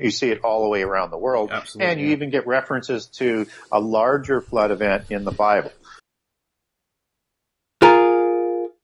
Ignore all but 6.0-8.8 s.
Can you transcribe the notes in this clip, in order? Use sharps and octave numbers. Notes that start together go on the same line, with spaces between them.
F4 G#4 A#4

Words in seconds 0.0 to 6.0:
You see it all the way around the world. Absolutely, and you even get references to a larger flood event in the Bible